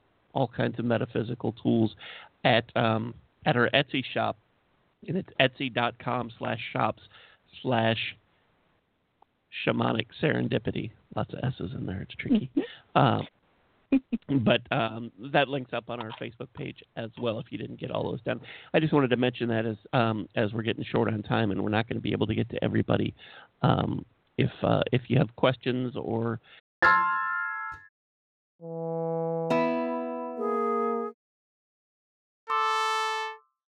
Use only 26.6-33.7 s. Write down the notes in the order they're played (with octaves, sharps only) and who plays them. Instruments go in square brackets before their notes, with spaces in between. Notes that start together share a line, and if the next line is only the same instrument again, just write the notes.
[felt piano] A5 C6 E6 F6 G#6 A6
[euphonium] E3
[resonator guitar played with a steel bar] B3 E4
[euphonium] A#3 [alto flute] G#4
[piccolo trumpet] A4 [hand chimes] C6 D6 E6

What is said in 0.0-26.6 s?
all kinds of metaphysical tools at um, at her Etsy shop. And it's etsy.com slash shops slash shamanic serendipity. Lots of S's in there. It's tricky. Um, but um, that links up on our Facebook page as well. If you didn't get all those done, I just wanted to mention that as um, as we're getting short on time and we're not going to be able to get to everybody. Um, if uh, if you have questions or